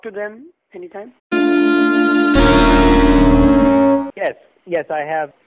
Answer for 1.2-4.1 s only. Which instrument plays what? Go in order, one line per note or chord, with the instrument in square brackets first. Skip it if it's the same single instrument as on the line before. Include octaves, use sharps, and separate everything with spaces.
[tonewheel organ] A3 D4 [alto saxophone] F4
[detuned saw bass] D#1 [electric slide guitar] C#4 A#4